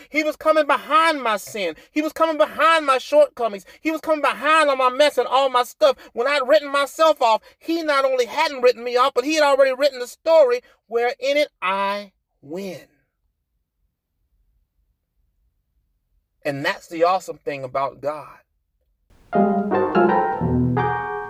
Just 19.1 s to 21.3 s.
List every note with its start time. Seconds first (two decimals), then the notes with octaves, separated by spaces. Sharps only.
19.33 G3 G#3 D#5 F5
19.71 D#4 F#4 A#4 C5 A5
19.95 F#3 G#3 F4 G#5 E6 F6
20.09 A4 B4 C5 G5 A5 A#5
20.41 E2 B2
20.77 G#4 F#5 A#5 C#6 D6 G6